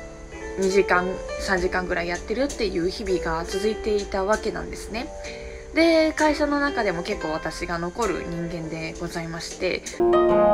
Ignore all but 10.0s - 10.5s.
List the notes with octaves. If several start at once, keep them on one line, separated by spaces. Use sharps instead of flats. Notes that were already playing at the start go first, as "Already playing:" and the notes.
Already playing: A#2 F3
D#5
F3 G#3